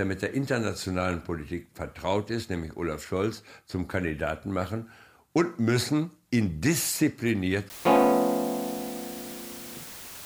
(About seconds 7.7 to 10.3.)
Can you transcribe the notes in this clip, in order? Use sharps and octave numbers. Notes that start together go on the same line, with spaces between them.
F3 A3 B3 C#4